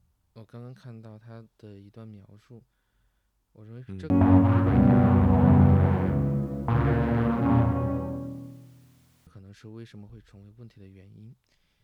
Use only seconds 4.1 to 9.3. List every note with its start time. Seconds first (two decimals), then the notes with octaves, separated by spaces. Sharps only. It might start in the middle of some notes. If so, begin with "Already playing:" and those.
Already playing: G2 F#3 A#3 C#4
4.21 F#2
4.44 A#2
4.66 C#2 F#2 B2 G3 B3
5.33 E2 C#3 E3 G3 B3
6.01 C#2 C#3 E3
6.68 D2 A#2 C#3 E3 A#3
7.36 E2 B2 G3 C#4